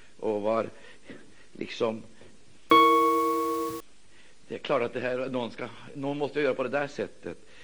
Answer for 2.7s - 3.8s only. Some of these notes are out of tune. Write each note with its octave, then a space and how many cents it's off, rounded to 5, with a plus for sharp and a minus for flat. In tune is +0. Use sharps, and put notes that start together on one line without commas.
E4 +0 A#4 +0 C#6 +0